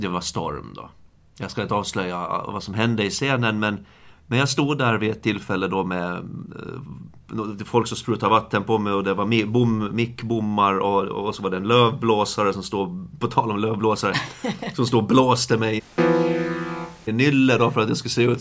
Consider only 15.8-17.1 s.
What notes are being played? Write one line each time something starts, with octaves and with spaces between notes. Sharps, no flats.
E3 F3 B3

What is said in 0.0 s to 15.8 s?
det var storm då. Jag ska inte avslöja vad som hände i scenen men men jag stod där vid ett tillfälle då med eh, folk som sprutade vatten på mig och det var bom, mickbommar och, och så var det en lövblåsare som stod, på tal om lövblåsare, som stod och blåste mig